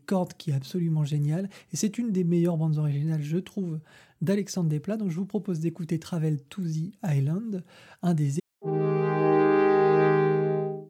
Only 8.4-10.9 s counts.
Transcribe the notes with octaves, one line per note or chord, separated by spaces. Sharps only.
D#3 G#3 G4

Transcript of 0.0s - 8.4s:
cordes qui est absolument génial, et c'est une des meilleures bandes originales, je trouve, d'Alexandre Desplat. Donc je vous propose d'écouter Travel to the Island, un des